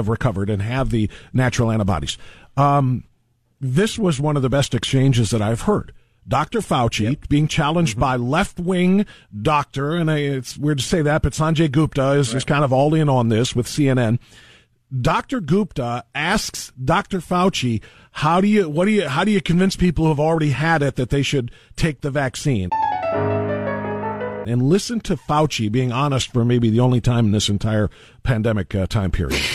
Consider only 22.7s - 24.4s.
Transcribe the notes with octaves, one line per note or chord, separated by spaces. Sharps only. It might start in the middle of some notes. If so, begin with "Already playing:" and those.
A5
G#5
F#5
E5
G#1 G#2 G#3 D5
E5
D5
C#5
G#4
A4
B4